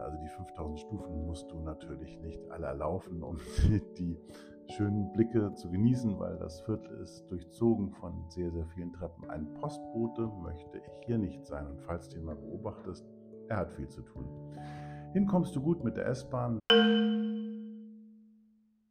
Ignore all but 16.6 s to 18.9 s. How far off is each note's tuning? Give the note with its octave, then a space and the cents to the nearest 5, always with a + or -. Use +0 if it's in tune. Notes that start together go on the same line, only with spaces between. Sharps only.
A3 -30 A#4 +5